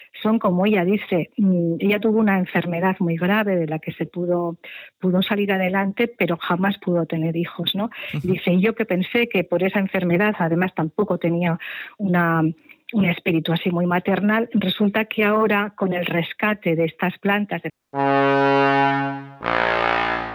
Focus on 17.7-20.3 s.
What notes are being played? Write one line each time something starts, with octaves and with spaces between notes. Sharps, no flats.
C#3
A#1